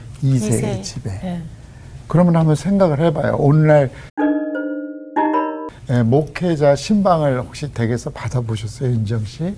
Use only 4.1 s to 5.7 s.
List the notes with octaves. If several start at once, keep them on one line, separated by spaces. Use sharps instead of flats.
D4 D#4 A4 B4 D#5
C5
D#4 E4 G4 D#5 A#5
A#4 C#5 B5